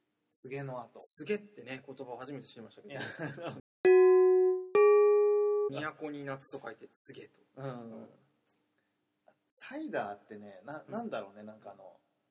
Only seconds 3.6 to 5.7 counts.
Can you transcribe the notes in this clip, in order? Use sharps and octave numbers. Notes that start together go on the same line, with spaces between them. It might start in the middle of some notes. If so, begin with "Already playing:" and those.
F#4
G#4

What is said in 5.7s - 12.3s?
都に夏と書いてつげと。うん、サイダーってねななんだろうねなんかあの